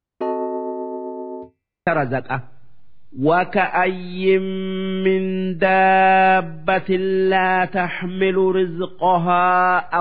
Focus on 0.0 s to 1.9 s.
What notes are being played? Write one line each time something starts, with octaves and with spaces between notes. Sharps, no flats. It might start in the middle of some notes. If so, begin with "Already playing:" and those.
C4 F#4 A4 D#5 A5